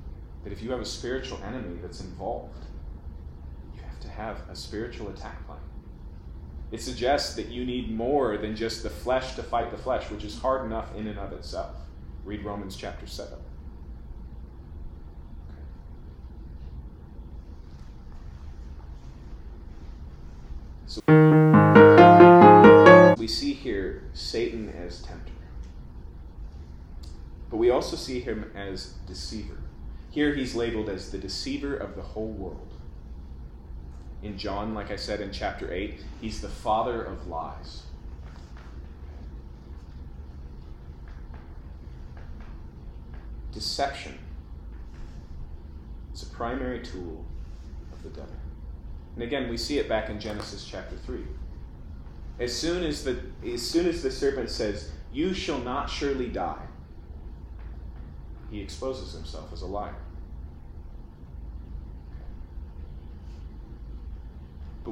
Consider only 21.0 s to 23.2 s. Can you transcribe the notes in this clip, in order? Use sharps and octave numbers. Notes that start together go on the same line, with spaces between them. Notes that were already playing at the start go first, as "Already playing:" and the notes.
D#3
D#3
G#2
G#2 A#4
F3 F4
F3 F4
G#2 G#4
G#2 A#4
F3 C#5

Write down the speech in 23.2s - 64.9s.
we see here Satan as tempter. But we also see him as deceiver. Here he's labeled as the deceiver of the whole world in John, like I said in chapter 8, he's the father of lies. Deception is a primary tool of the devil. And again, we see it back in Genesis chapter 3. As soon as the, as soon as the serpent says, You shall not surely die, he exposes himself as a liar. But